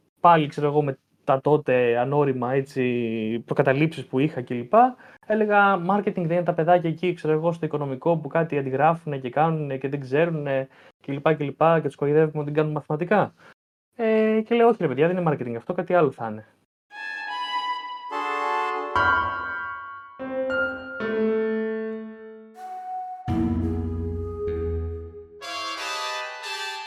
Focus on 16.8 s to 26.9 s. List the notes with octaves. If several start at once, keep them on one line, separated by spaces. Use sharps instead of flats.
G#5 A5
B5
D4 F#4 G#4 A4 A5 C6
B5 C#6 F6 G6
C4
F6
A3
F#5
B1 F2 A#3 E4
G#4
E2
E4 C5 C#5 F5 D6
G4 G#4 B4 D#5 A5
G4 G#4 A5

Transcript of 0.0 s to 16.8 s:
πάλι ξέρω εγώ με τα τότε ανώριμα έτσι, προκαταλήψεις που είχα κλπ. Έλεγα marketing δεν είναι τα παιδάκια εκεί, ξέρω εγώ, στο οικονομικό που κάτι αντιγράφουν και κάνουν και δεν ξέρουν κλπ. Και, και, και τους κορυδεύουμε ότι κάνουν μαθηματικά. Ε, και λέω, όχι ρε παιδιά, δεν είναι marketing αυτό, κάτι άλλο θα είναι.